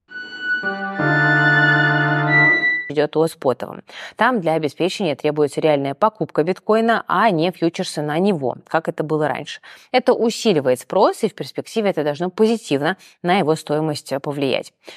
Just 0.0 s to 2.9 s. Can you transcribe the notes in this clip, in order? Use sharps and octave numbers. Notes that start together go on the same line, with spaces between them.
F#6
G3
D3 D#4 F4 F#6 A6
B6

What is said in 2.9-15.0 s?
идет о спотовом. Там для обеспечения требуется реальная покупка биткоина, а не фьючерсы на него, как это было раньше. Это усиливает спрос, и в перспективе это должно позитивно на его стоимость повлиять.